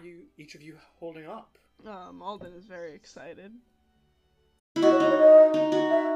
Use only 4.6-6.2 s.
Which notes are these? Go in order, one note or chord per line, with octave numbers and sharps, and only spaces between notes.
E4
F#4 D#5
C#5
D#4 D#5
C#5
D#5
D#4
F#4
E5